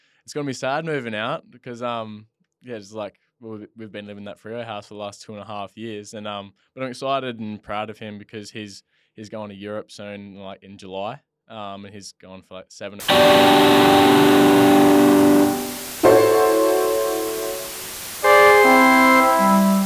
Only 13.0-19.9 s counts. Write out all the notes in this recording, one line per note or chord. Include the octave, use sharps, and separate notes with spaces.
B3 D4 F#4 G4 D5 G5
E4 F#4 A4 C5 C#5
G#4 C5 D5
C4 E4
G3